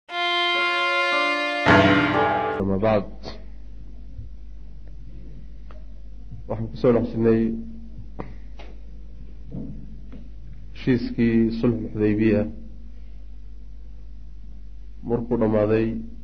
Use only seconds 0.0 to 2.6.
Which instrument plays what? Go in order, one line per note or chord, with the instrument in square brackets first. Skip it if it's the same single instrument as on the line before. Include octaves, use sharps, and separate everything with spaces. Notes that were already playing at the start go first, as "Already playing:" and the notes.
[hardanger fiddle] F4
[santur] C#5 F5
D4
[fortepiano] B1 E2 G2
[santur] G3 A4 G#5